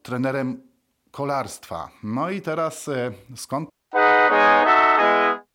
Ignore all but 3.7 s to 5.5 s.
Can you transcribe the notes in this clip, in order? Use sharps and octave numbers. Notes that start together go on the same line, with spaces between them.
D#4 G#4 B4 F#5
G#3 B3 D#4 G#4 C#5
D#4 F#4 A4 E5
G#3 B3 E4 G#4 D#5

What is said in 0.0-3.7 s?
trenerem kolarstwa. No i teraz skąd